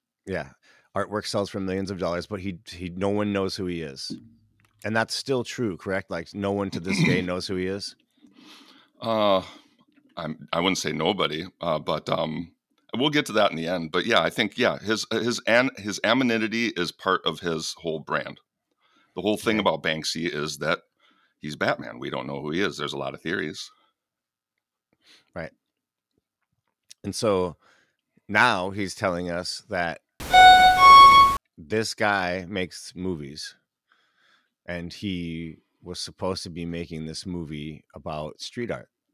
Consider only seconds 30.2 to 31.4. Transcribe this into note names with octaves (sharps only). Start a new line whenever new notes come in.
F#5
C#6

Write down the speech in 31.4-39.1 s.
this guy makes movies and he was supposed to be making this movie about street art.